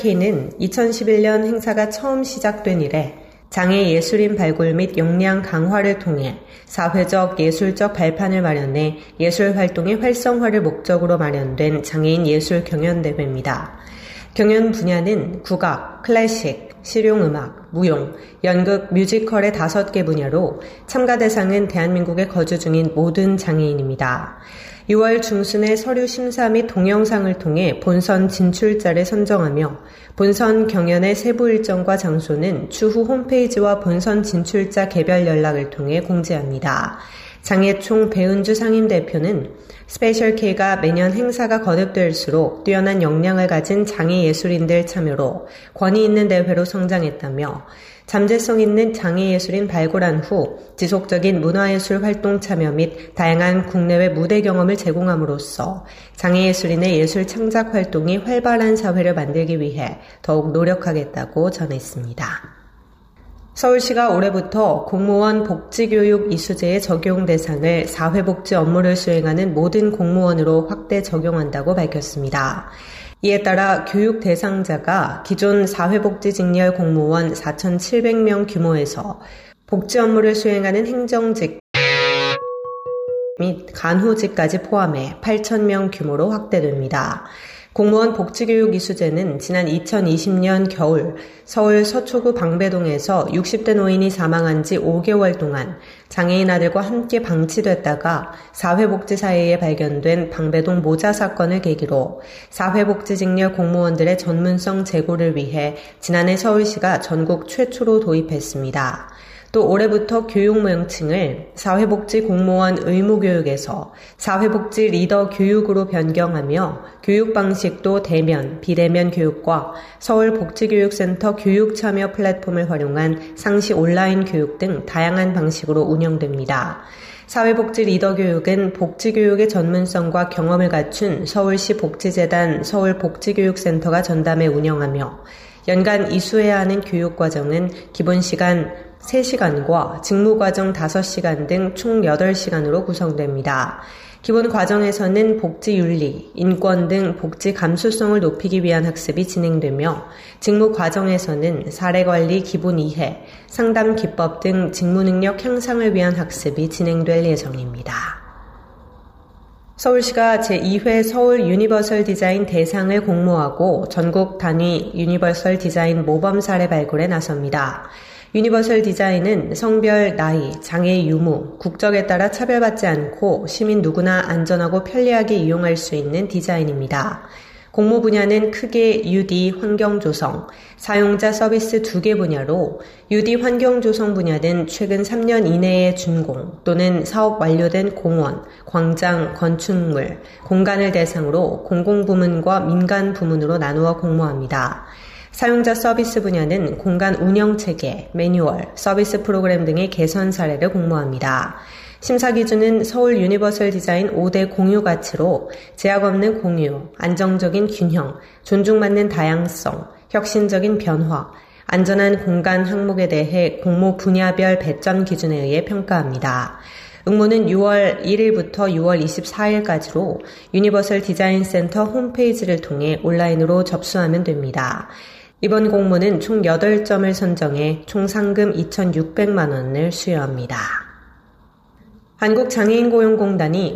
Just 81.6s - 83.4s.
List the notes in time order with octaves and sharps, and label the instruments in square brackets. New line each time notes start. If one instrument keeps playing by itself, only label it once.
[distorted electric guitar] C#3 [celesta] B4
[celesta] B4
C#6
B4
C#6
B4
B4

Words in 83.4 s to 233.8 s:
및 간호직까지 포함해 8,000명 규모로 확대됩니다. 공무원 복지교육 이수제는 지난 2020년 겨울 서울 서초구 방배동에서 60대 노인이 사망한 지 5개월 동안 장애인 아들과 함께 방치됐다가 사회복지사회에 발견된 방배동 모자 사건을 계기로 사회복지직렬 공무원들의 전문성 제고를 위해 지난해 서울시가 전국 최초로 도입했습니다. 또 올해부터 교육 명칭을 사회복지 공무원 의무교육에서 사회복지 리더 교육으로 변경하며 교육 방식도 대면, 비대면 교육과 서울복지교육센터 교육참여 플랫폼을 활용한 상시 온라인 교육 등 다양한 방식으로 운영됩니다. 사회복지 리더 교육은 복지교육의 전문성과 경험을 갖춘 서울시 복지재단 서울복지교육센터가 전담해 운영하며 연간 이수해야 하는 교육과정은 기본 시간 3시간과 직무과정 5시간 등총 8시간으로 구성됩니다. 기본 과정에서는 복지 윤리, 인권 등 복지 감수성을 높이기 위한 학습이 진행되며 직무 과정에서는 사례 관리 기본 이해, 상담 기법 등 직무 능력 향상을 위한 학습이 진행될 예정입니다. 서울시가 제2회 서울 유니버설 디자인 대상을 공모하고 전국 단위 유니버설 디자인 모범 사례 발굴에 나섭니다. 유니버설 디자인은 성별, 나이, 장애 유무, 국적에 따라 차별받지 않고 시민 누구나 안전하고 편리하게 이용할 수 있는 디자인입니다. 공모 분야는 크게 UD 환경 조성, 사용자 서비스 두개 분야로 UD 환경 조성 분야는 최근 3년 이내에 준공 또는 사업 완료된 공원, 광장, 건축물, 공간을 대상으로 공공부문과 민간 부문으로 나누어 공모합니다. 사용자 서비스 분야는 공간 운영 체계, 매뉴얼, 서비스 프로그램 등의 개선 사례를 공모합니다. 심사 기준은 서울 유니버설 디자인 5대 공유 가치로 제약 없는 공유, 안정적인 균형, 존중받는 다양성, 혁신적인 변화, 안전한 공간 항목에 대해 공모 분야별 배점 기준에 의해 평가합니다. 응모는 6월 1일부터 6월 24일까지로 유니버설 디자인 센터 홈페이지를 통해 온라인으로 접수하면 됩니다. 이번 공모는 총 8점을 선정해 총 상금 2,600만 원을 수여합니다. 한국장애인고용공단이